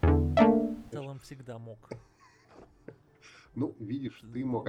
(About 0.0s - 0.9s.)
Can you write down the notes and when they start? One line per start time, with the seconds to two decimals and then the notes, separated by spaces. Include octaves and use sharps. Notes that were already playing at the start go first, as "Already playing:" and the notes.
0.03 E2 D3
0.37 A3 A#3 D4 E5